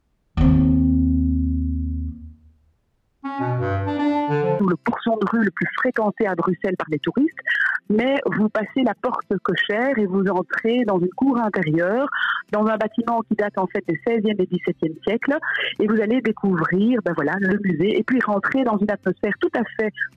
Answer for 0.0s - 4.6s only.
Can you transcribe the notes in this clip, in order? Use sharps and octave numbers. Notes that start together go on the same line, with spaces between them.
D#2 C4
C#4
B2
G2
D4
D4
D3
F3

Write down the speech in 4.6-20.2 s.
ou le pourcent de rue le plus fréquenté à Bruxelles par les touristes. Mais vous passez la porte cochère et vous entrez dans une cour intérieure, dans un bâtiment qui date en fait des 16e et 17e siècles, et vous allez découvrir, ben voilà, le musée, et puis rentrer dans une atmosphère tout à fait